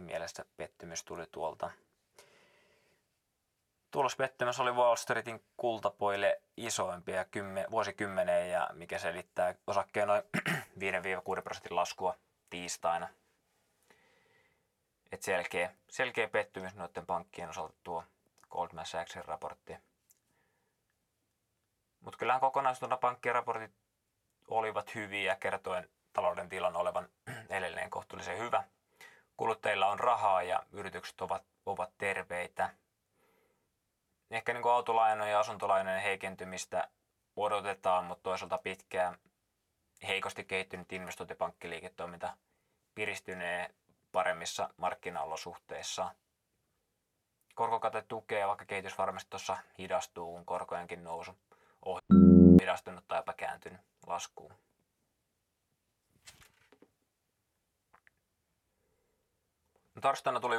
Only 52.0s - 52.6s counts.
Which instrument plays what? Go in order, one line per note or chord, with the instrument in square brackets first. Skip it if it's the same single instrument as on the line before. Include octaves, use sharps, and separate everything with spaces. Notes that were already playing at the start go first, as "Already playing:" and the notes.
[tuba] F2 [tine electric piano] G3